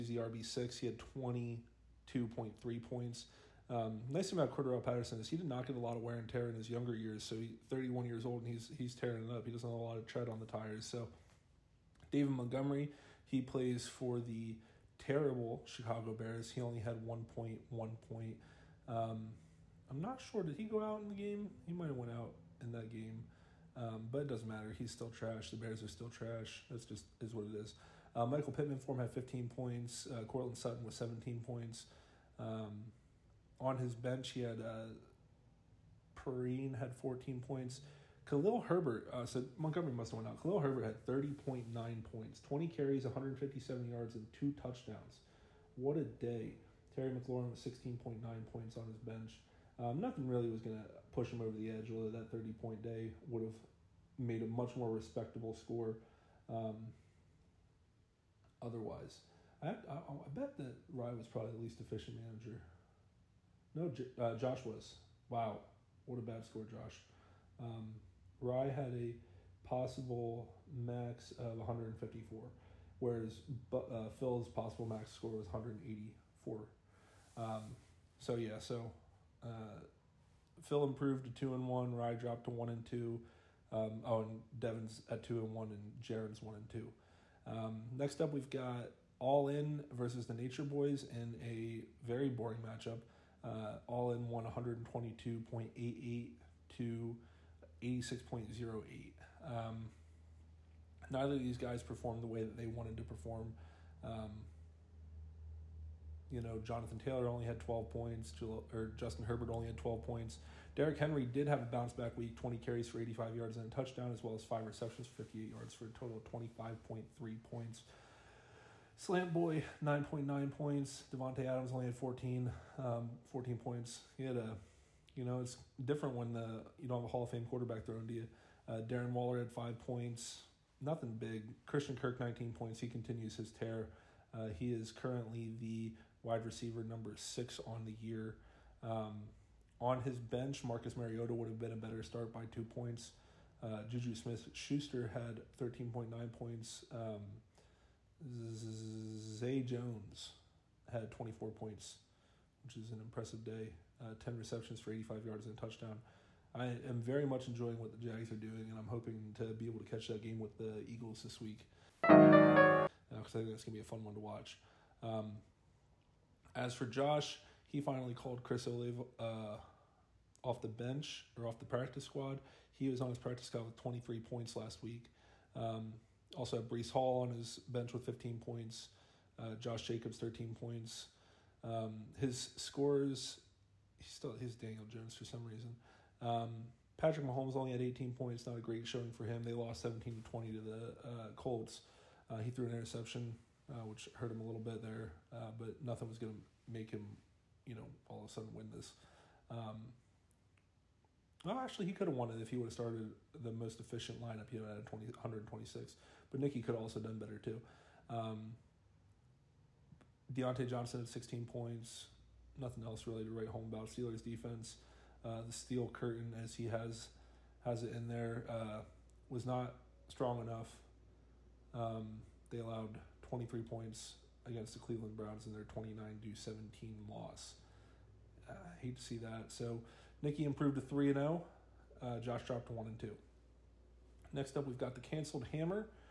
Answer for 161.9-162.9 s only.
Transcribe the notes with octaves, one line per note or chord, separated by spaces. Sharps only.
E5
G#2 D#3 F#3 D#5
D5
C#5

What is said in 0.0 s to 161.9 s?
He's the RB six. He had 22.3 points. Um, nice thing about Cordarrelle Patterson is he did not get a lot of wear and tear in his younger years. So he's 31 years old and he's he's tearing it up. He doesn't have a lot of tread on the tires. So David Montgomery, he plays for the terrible Chicago Bears. He only had one point, one point. Um, I'm not sure. Did he go out in the game? He might have went out in that game. Um, but it doesn't matter. He's still trash. The Bears are still trash. That's just is what it is. Uh, Michael Pittman for him had 15 points. Uh, Courtland Sutton with 17 points. Um, on his bench, he had uh, Perine had 14 points. Khalil Herbert, uh, Montgomery must have went out. Khalil Herbert had 30.9 points, 20 carries, 157 yards, and two touchdowns. What a day. Terry McLaurin with 16.9 points on his bench. Um, nothing really was going to push him over the edge, although that 30 point day would have made a much more respectable score um, otherwise. I, I, I bet that Rye was probably the least efficient manager no, uh, Josh was. Wow, what a bad score, Josh. Um, Rye had a possible max of 154, whereas uh, Phil's possible max score was 184. Um, so yeah, so uh, Phil improved to two and one. Rye dropped to one and two. Um, oh, and Devin's at two and one, and Jaren's one and two. Um, next up, we've got All In versus the Nature Boys in a very boring matchup. Uh, all in one 122.88 to 86.08. Um, neither of these guys performed the way that they wanted to perform. Um, you know, Jonathan Taylor only had 12 points, or Justin Herbert only had 12 points. Derrick Henry did have a bounce back week, 20 carries for 85 yards and a touchdown, as well as five receptions for 58 yards for a total of 25.3 points. Slant Boy, 9.9 points. Davante Adams only had 14, um, 14 points. He had a, you know, it's different when the you don't have a Hall of Fame quarterback thrown to you. Uh, Darren Waller had five points. Nothing big. Christian Kirk, 19 points. He continues his tear. Uh, he is currently the wide receiver number six on the year. Um, on his bench, Marcus Mariota would have been a better start by two points. Uh, Juju Smith Schuster had 13.9 points. Um, Zay Jones had 24 points which is an impressive day. Uh, 10 receptions for 85 yards and a touchdown. I am very much enjoying what the Jags are doing, and I'm hoping to be able to catch that game with the Eagles this week